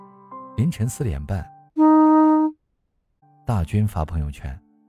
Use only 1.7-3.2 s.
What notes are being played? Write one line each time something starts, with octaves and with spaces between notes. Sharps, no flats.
D#4